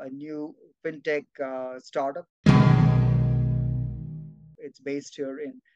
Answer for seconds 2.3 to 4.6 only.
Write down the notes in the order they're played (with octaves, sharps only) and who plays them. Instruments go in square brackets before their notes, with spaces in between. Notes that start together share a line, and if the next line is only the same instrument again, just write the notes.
[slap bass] B1 B2 D#3 G#3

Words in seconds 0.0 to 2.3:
a new fintech uh, startup.